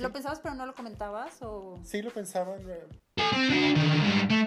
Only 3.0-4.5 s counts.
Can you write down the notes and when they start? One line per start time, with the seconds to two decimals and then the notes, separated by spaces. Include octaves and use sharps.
3.19 A4 G#5
3.33 C4
3.50 D4 F#4
3.76 D3 D#3
4.02 G#2 G3
4.30 A3